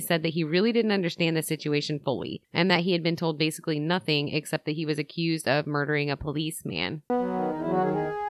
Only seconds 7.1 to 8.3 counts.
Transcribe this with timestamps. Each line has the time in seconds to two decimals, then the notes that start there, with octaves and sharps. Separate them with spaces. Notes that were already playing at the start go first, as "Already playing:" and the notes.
Already playing: B3
7.19 F#3
7.34 D#3
7.49 E2 D#4
7.59 F#3 E4
7.71 F#4
7.78 D#3 G#4
7.93 E2 G#4